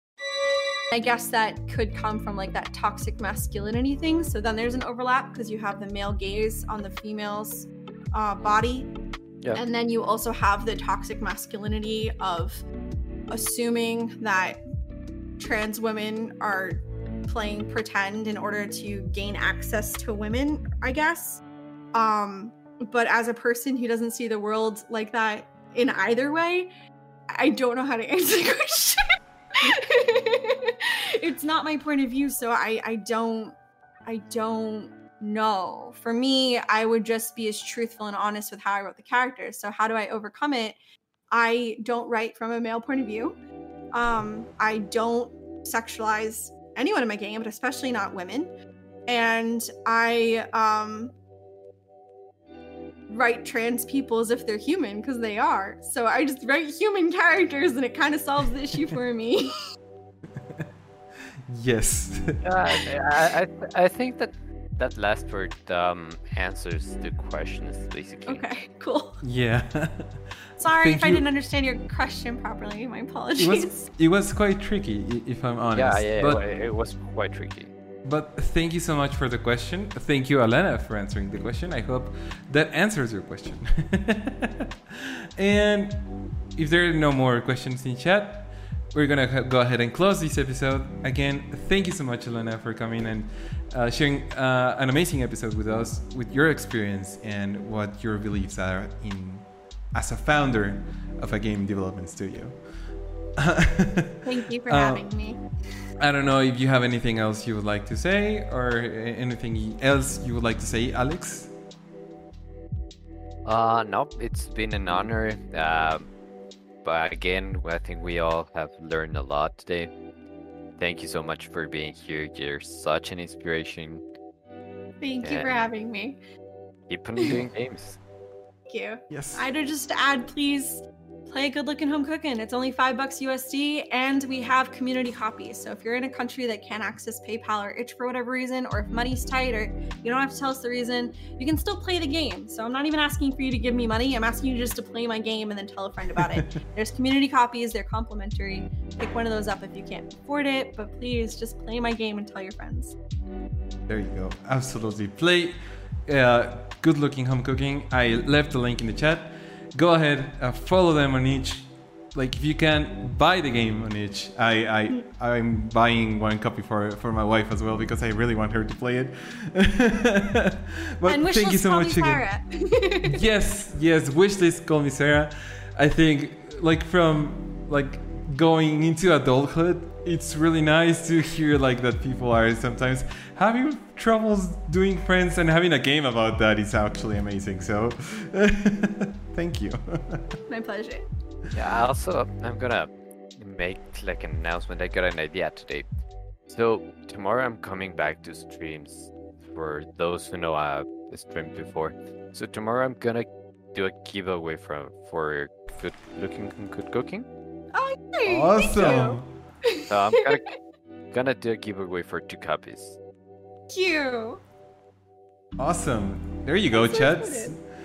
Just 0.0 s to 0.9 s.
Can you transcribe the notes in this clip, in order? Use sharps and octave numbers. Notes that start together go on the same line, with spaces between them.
C#5 D6 B6